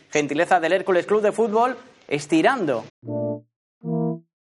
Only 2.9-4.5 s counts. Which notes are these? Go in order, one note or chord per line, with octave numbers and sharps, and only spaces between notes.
A#2 A3 D4
E3 A#3 E4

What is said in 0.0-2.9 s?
gentileza del Hércules Club de Fútbol estirando